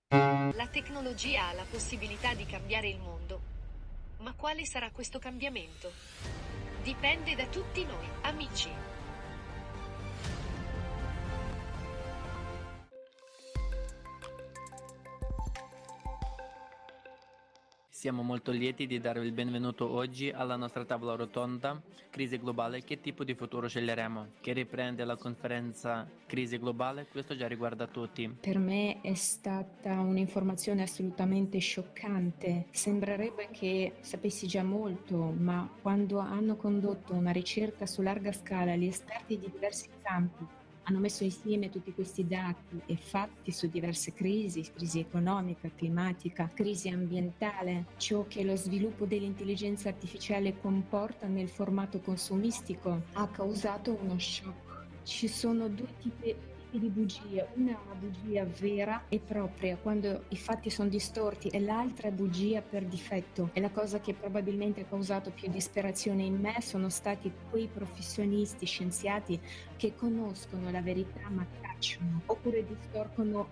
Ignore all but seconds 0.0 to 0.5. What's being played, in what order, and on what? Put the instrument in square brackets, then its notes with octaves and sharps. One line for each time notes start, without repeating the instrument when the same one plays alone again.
[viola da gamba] C#3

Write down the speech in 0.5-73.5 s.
la tecnologia ha la possibilità di cambiare il mondo. Ma quale sarà questo cambiamento? Dipende da tutti noi, amici. Siamo molto lieti di dare il benvenuto oggi alla nostra tavola rotonda Crisi globale. Che tipo di futuro sceglieremo? Che riprende la conferenza Crisi globale? Questo già riguarda tutti. Per me è stata un'informazione assolutamente scioccante. Sembrerebbe che sapessi già molto, ma quando hanno condotto una ricerca su larga scala gli esperti di diversi campi hanno messo insieme tutti questi dati e fatti su diverse crisi, crisi economica, climatica, crisi ambientale, ciò che lo sviluppo dell'intelligenza artificiale comporta nel formato consumistico ha causato uno shock. Ci sono due tipi tipi di bugie. Una è una bugia vera e propria, quando i fatti sono distorti, e l'altra è bugia per difetto. E la cosa che probabilmente ha causato più disperazione in me sono stati quei professionisti, scienziati che conoscono la verità ma tacciono, oppure distorcono